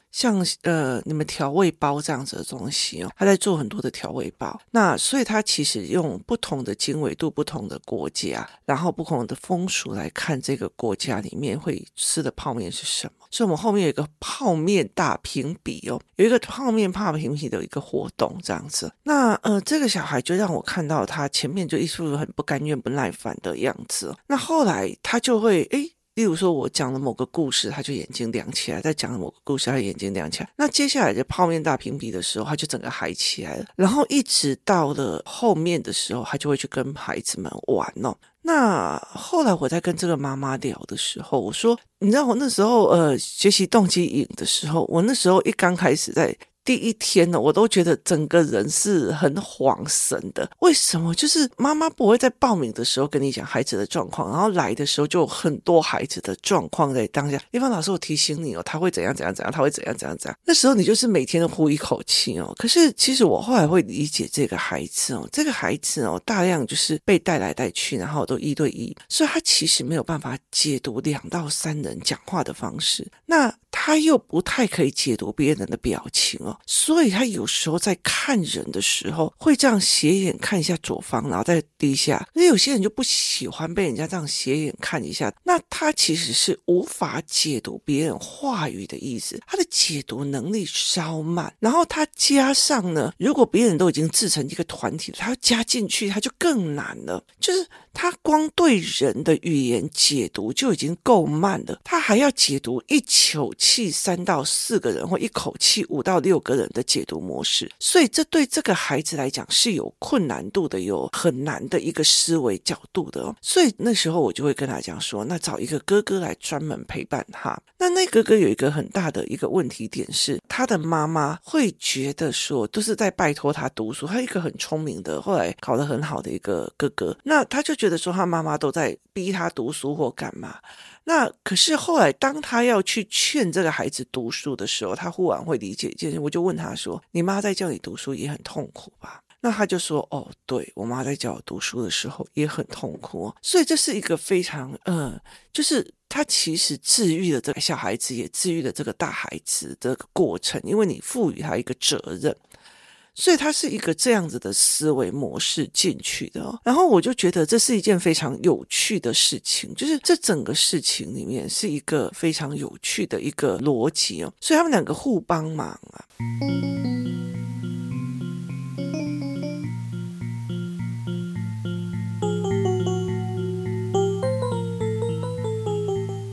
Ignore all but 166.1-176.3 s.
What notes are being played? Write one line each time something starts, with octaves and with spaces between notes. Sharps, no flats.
A#2
C#4
F3
C#4
A#2
B3
F3
A#2
F3
C3
F3
C3
F3 C#4
D#4
D4
C3
C#4
F3
D4
A#2
F3
A#2
F3
A#2
F3
A2
F3
A2
F3 G#4
G4
A2
F#4
F3
F#4
A2
F3
A2
F3 G4
A2 C5
B4
F3 A#4
A2 A4
A#4
E3
B4
A2
A4
E3 G#4
G4
A2
G4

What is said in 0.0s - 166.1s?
像呃，你们调味包这样子的东西哦，他在做很多的调味包。那所以他其实用不同的经纬度、不同的国家，然后不同的风俗来看这个国家里面会吃的泡面是什么。所以我们后面有一个泡面大评比哦，有一个泡面大评比的一个活动这样子。那呃，这个小孩就让我看到他前面就一副很不甘愿、不耐烦的样子。那后来他就会诶。例如说，我讲了某个故事，他就眼睛亮起来；再讲了某个故事，他眼睛亮起来。那接下来的泡面大评比的时候，他就整个嗨起来了。然后一直到了后面的时候，他就会去跟孩子们玩哦。那后来我在跟这个妈妈聊的时候，我说：“你知道我那时候呃学习动机营的时候，我那时候一刚开始在。”第一天呢，我都觉得整个人是很恍神的。为什么？就是妈妈不会在报名的时候跟你讲孩子的状况，然后来的时候就很多孩子的状况在当下。丽芳老师，我提醒你哦，他会怎样怎样怎样，他会怎样怎样怎样。那时候你就是每天都呼一口气哦。可是其实我后来会理解这个孩子哦，这个孩子哦，大量就是被带来带去，然后都一对一，所以他其实没有办法解读两到三人讲话的方式。那他又不太可以解读别人的表情哦。所以他有时候在看人的时候，会这样斜眼看一下左方，然后再低下。那有些人就不喜欢被人家这样斜眼看一下，那他其实是无法解读别人话语的意思，他的解读能力稍慢。然后他加上呢，如果别人都已经自成一个团体，他要加进去，他就更难了。就是他光对人的语言解读就已经够慢了，他还要解读一口气三到四个人，或一口气五到六个人的解读模式，所以这对这个孩子来讲是有困难度的，有很难的一个思维角度的。所以那时候我就会跟他讲说，那找一个哥哥来专门陪伴他。那那哥哥有一个很大的一个问题点，是他的妈妈会觉得说，都是在拜托他读书。他一个很聪明的，后来考得很好的一个哥哥，那他就觉得说，他妈妈都在。逼他读书或干嘛。那可是后来，当他要去劝这个孩子读书的时候，他忽然会理解一件事。我就问他说：“你妈在叫你读书也很痛苦吧？”那他就说：“哦，对我妈在叫我读书的时候也很痛苦。”所以这是一个非常呃，就是。他其实治愈了这个小孩子，也治愈了这个大孩子的过程，因为你赋予他一个责任。所以他是一个这样子的思维模式进去的、哦。然后我就觉得这是一件非常有趣的事情，就是这整个事情里面是一个非常有趣的一个逻辑哦。所以他们两个互帮忙啊。